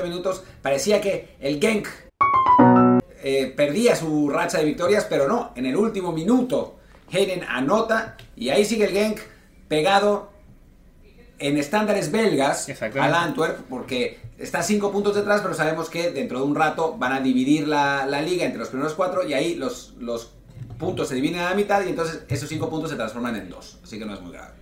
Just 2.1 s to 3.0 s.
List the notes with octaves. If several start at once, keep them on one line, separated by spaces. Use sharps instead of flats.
C#6
C6
B5
B2 F#3 B3 A#5
E6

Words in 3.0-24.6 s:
eh, perdía su racha de victorias, pero no. En el último minuto, Hayden anota y ahí sigue el Genk pegado en estándares belgas al Antwerp, porque está cinco puntos detrás, pero sabemos que dentro de un rato van a dividir la, la liga entre los primeros cuatro y ahí los, los puntos se dividen a la mitad y entonces esos cinco puntos se transforman en dos. Así que no es muy grave.